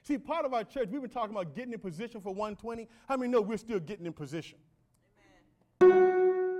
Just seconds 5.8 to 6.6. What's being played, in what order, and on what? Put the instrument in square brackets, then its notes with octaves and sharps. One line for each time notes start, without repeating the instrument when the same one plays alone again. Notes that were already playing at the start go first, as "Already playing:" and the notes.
[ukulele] F#4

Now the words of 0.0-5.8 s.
See, part of our church, we've been talking about getting in position for 120. How many know we're still getting in position?